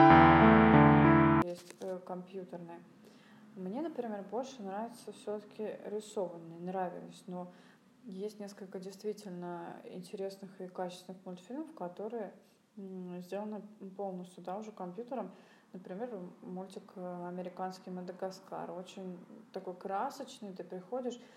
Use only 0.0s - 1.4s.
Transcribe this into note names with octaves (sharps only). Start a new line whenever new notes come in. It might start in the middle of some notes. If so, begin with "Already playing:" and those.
Already playing: D3 E4 G5
E2
A3
D3
E4